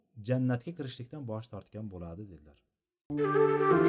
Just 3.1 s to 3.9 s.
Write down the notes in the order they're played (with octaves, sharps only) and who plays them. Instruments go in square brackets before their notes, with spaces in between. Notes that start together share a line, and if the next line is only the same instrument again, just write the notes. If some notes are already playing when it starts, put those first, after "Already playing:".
Already playing: [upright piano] D3
[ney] A4
G4
A4
A4
G4
[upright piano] E3 [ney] F4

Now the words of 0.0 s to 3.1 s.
jannatga kirishlikdan bosh tortgan bo'ladi dedilar.